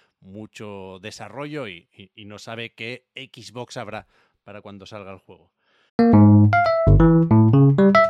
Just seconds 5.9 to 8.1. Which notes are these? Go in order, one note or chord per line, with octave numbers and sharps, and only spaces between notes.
A#3
G#2
F5
E5
G1
E3
A2
C#3
G3
E5